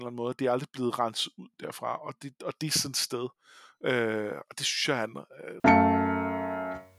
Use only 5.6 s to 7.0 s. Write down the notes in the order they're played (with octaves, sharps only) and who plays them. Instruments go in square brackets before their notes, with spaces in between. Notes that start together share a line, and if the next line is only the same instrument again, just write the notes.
[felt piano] F#2 A3 F5 A5 C#7